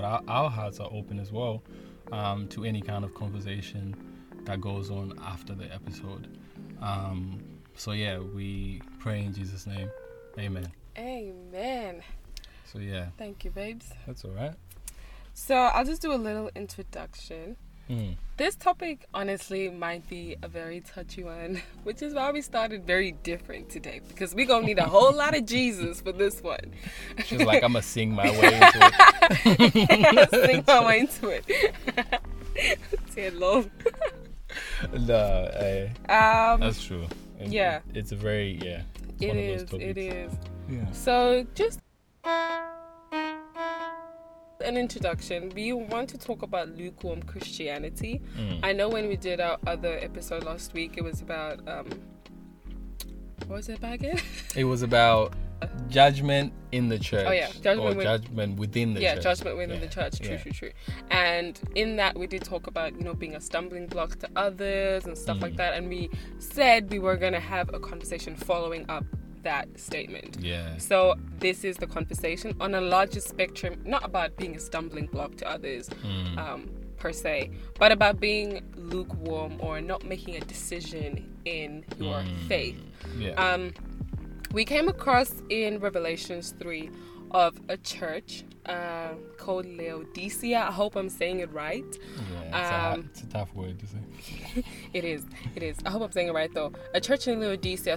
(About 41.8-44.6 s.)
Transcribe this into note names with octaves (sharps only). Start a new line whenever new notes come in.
E4
D#4
E4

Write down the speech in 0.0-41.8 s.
our, our hearts are open as well um, to any kind of conversation that goes on after the episode. Um, so, yeah, we pray in Jesus' name. Amen. Amen. So, yeah, Thank you, babes. that's all right. So I'll just do a little introduction. Mm. This topic honestly might be a very touchy one, which is why we started very different today because we're gonna need a whole lot of Jesus for this one. She's like, I'm going to sing my way into it. Sing my way into it. Say hello. no, eh, Um, that's true. It- Yeah. it's a very yeah. It's it one is. of those It topics. is. Yeah. So, just